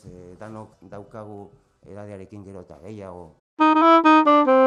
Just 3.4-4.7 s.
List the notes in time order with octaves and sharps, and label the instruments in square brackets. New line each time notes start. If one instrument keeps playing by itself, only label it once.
[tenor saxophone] D#4
D#4
E4
D#4
D4
C4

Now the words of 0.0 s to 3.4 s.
E, danok daukagu edadearekin gero eta gehiago,